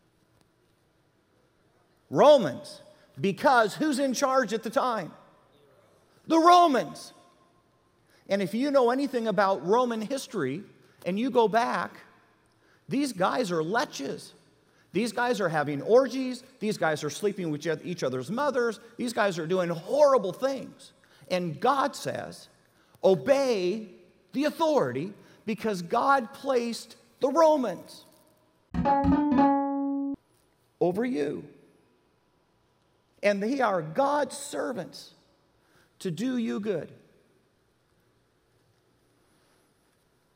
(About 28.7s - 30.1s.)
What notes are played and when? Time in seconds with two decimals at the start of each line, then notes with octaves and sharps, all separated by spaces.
28.74 B3
28.85 C#4
29.04 C#4
29.12 D4
29.31 B3
29.38 C#4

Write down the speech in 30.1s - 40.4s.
over you. And they are God's servants to do you good.